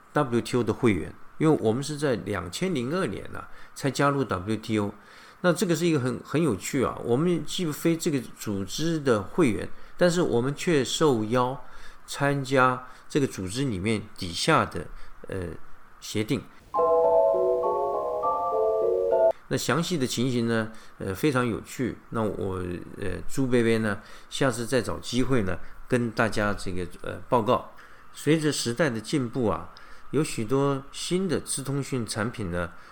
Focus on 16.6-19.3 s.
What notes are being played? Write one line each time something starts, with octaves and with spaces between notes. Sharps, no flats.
B4 E5 G#5 C6
C#5 E5 A5
F#4 B4 E5
G#4 C#5 F5 A5 C#6
B4 D#5 G#5 C6
C5 F5 A5 D6
A4 C5 E5 A5
F#4 A#4 C#5
C5 E5 A5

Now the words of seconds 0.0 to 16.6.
WTO 的会员，因为我们是在两千零二年呢 才加入 WTO。那这个是一个很很有趣啊。我们既非这个组织的会员，但是我们却受邀参加这个组织里面底下的呃协定。